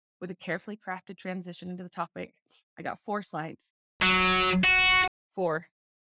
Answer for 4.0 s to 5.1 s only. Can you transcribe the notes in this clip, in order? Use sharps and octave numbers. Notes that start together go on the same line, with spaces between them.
F#3
F#4